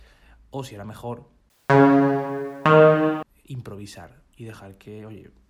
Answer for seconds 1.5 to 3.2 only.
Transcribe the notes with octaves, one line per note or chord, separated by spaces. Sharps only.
C#3
D#3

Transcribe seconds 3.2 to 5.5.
improvisar y dejar que, oye,